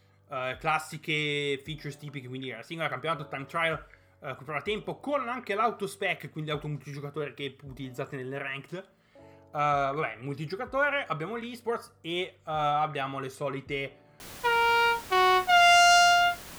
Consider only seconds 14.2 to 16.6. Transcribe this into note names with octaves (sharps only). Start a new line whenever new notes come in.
A#4
F#4
F5